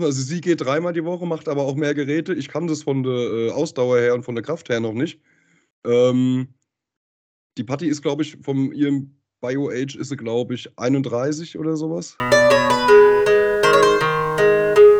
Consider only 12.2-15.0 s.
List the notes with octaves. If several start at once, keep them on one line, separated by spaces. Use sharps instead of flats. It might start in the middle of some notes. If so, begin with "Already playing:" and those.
Already playing: B2
D5
B2 C#5
B4
G#3
G#3
D#3 C5
C#5
C5
D#3
G#3
G#3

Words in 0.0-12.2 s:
Also sie geht dreimal die Woche, macht aber auch mehr Geräte. Ich kann das von der äh, Ausdauer her und von der Kraft her noch nicht. Ähm, die Patti ist, glaube ich, vom ihrem Bio-Age ist sie, glaube ich, 31 oder sowas.